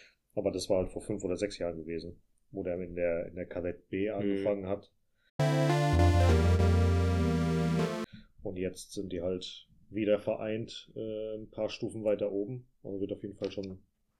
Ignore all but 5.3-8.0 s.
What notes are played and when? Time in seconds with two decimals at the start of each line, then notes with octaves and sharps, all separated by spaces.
5.39 D3 C4 E4
5.69 D4 F4
5.93 E2
5.99 F2 D4 F4
6.14 F2
6.20 C4
6.29 E2 G3 A#3
6.44 F2
6.59 F2 G3 A#3
7.19 E2
7.79 F3 A3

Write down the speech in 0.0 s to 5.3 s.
Aber das war halt vor fünf oder sechs Jahren gewesen, wo der in der, in der Kadett B angefangen hat.